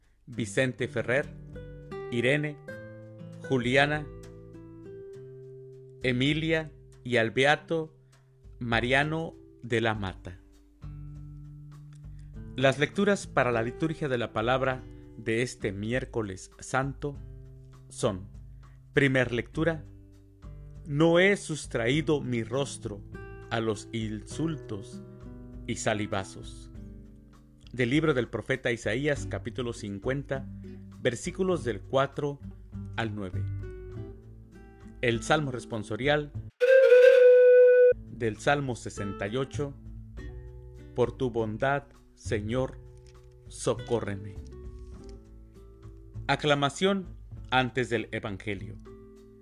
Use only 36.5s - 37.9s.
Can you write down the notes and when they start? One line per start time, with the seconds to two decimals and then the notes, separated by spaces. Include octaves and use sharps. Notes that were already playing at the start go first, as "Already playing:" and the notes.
36.61 B4
36.66 C5
36.82 A#4
36.88 B4
37.02 C5
37.11 B4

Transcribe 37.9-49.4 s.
del Salmo 68, Por tu bondad, Señor, socórreme. Aclamación antes del Evangelio.